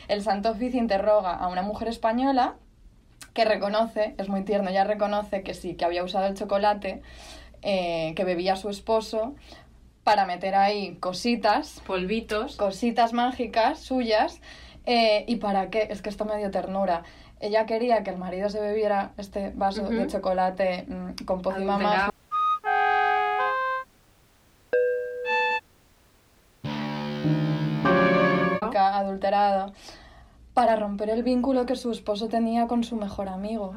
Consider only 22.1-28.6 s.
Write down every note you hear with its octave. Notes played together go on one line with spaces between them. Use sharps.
D#6
G#4 F#5 G5
C5
B4
A5
D2
D#3 D4 D#4
F3 F#3 C#4 G4 C#5 D5 D6 G6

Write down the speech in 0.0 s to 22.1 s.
El Santo Oficio interroga a una mujer española que reconoce, es muy tierno, ya reconoce que sí, que había usado el chocolate eh, que bebía su esposo para meter ahí cositas Polvitos. cositas mágicas suyas Eh, ¿Y para qué? Es que esto me dio ternura. Ella quería que el marido se bebiera este vaso de chocolate mm, con pócima Adulterado.